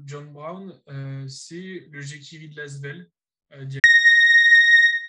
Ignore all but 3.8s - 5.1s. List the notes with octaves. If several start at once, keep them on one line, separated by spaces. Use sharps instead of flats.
A#6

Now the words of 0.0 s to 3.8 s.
John Brown, euh, c'est le Jekiri de Lasvel euh, d'il